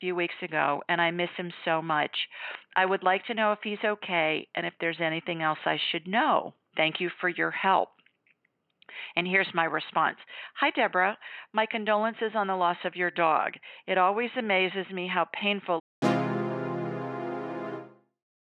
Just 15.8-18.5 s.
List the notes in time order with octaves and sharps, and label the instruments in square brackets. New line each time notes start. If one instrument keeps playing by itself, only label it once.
[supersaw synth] C3 E3 G#3 F4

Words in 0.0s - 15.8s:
few weeks ago, and I miss him so much. I would like to know if he's okay and if there's anything else I should know. Thank you for your help. And here's my response Hi, Deborah. My condolences on the loss of your dog. It always amazes me how painful